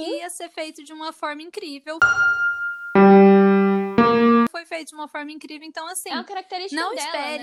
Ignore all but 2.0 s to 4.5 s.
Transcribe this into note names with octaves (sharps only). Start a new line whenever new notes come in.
F6
G3
A#3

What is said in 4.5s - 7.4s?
Foi feito de uma forma incrível, então assim, É uma característica não dela, espere.